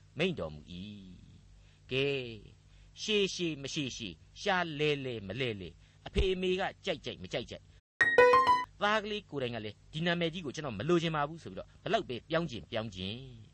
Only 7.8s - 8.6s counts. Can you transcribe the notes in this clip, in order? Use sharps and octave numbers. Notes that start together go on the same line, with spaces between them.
A#6
B4
C6
B5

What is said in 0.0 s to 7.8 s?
မိန့်တော်မူ၏ကဲရှေရှေမရှိရှိရှာလဲလဲမလဲလဲအဖေအမေကကြိုက်ကြိုက်မကြိုက်ကြိုက်